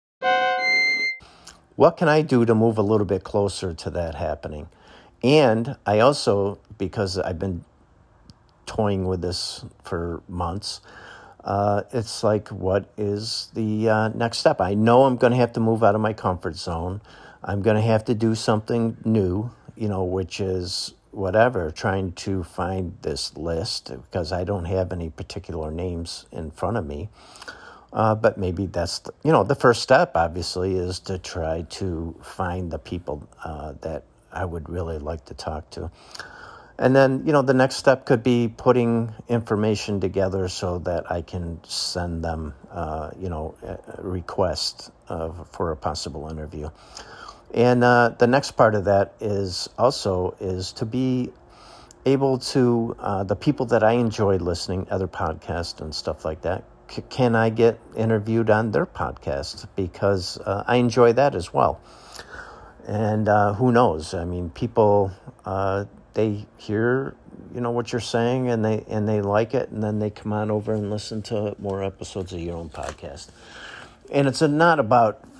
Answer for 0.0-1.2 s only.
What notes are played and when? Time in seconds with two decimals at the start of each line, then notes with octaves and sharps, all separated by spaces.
0.23 C5 F#5
0.60 C7